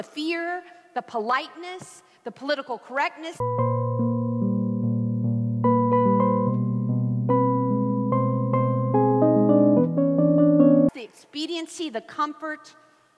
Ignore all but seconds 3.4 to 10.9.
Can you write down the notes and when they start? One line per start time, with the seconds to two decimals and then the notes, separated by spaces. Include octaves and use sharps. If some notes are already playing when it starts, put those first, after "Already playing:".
Already playing: A#2 B4 B5
3.58 A#2 C5 C6
3.99 A#3
4.42 G3
4.83 A#2
5.24 A#2
5.64 A#3 B4 B5
5.92 B4 B5
6.06 G3
6.20 C5 C6
6.47 B2
6.89 B2
7.29 C4 B4 B5
7.70 G#3
8.12 B2 C5 C6
8.53 B2 C5 C6
8.94 C4 G#4 G#5
9.22 D#4 D#5
9.36 G#3
9.49 D4 D5
9.77 E3 B3 B4
9.97 C#4 C#5
10.18 E3 D4 D5
10.38 D4 D5
10.59 B3 C#4 C#5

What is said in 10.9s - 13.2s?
the expediency, the comfort.